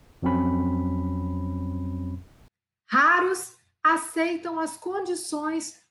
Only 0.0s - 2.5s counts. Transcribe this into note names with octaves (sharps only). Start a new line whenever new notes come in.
F2 F#3 C4 C#4 B5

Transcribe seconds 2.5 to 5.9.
Raros aceitam as condições